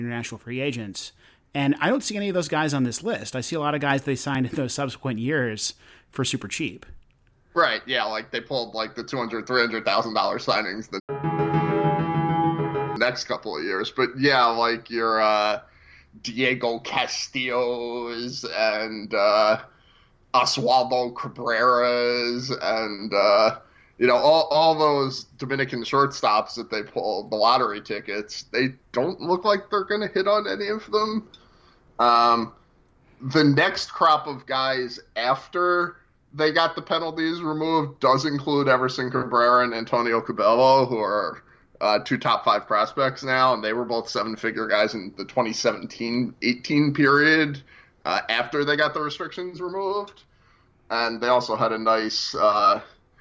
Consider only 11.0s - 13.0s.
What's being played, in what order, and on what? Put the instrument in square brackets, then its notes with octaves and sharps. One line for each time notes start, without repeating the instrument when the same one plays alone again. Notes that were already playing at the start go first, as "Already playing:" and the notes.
[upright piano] C#3
E3
C#3
E3
G3
E3
E3
E3
E3
E3
C#3
C#3